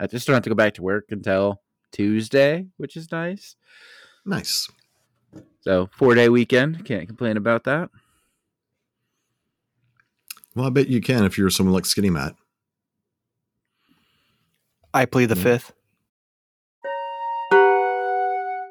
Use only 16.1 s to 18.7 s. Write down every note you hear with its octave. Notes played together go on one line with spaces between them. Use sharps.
C#5 A#5
G4 B4 F#5 A#5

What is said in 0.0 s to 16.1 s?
I just don't have to go back to work until Tuesday, which is nice. Nice. So four day weekend. Can't complain about that. Well, I bet you can if you're someone like Skinny Matt. I plead the fifth.